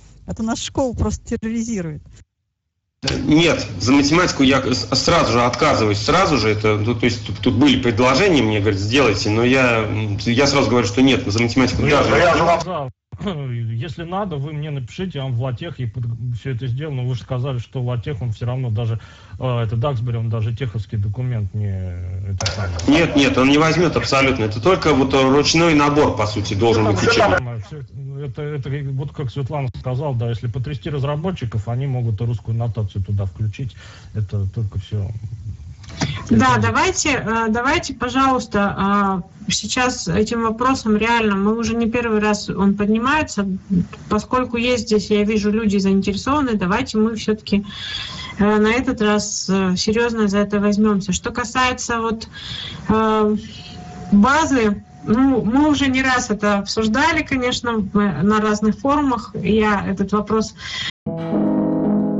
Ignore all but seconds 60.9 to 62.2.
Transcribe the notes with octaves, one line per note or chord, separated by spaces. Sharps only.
E3
G#3 C4 D#4
E3
G#3 C4 D#4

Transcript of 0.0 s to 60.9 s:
А то наша школа просто терроризирует. Нет, за математику я сразу же отказываюсь, сразу же это, ну, то есть тут, тут были предложения мне, говорят, сделайте, но я, я сразу говорю, что нет, за математику ну, даже. Я, я, если надо, вы мне напишите, я вам в латех и все это сделал, но вы же сказали, что латех, он все равно даже, э, это Даксбери, он даже теховский документ не... Это. Нет, нет, он не возьмет абсолютно, это только вот ручной набор, по сути, должен быть учебник. Это, это вот как Светлана сказал, да, если потрясти разработчиков, они могут русскую нотацию туда включить, это только все да, давайте, э, давайте, пожалуйста, э, сейчас этим вопросом реально, мы уже не первый раз он поднимается, поскольку есть здесь, я вижу, люди заинтересованы, давайте мы все-таки э, на этот раз серьезно за это возьмемся. Что касается вот базы, ну, мы уже не раз это обсуждали, конечно, на разных форумах. Я этот вопрос